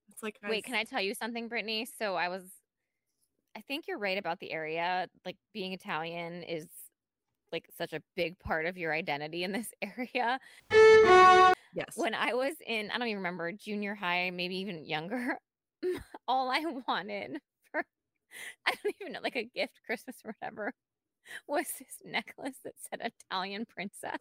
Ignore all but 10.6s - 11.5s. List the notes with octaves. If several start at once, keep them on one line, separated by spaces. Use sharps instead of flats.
A4
F#4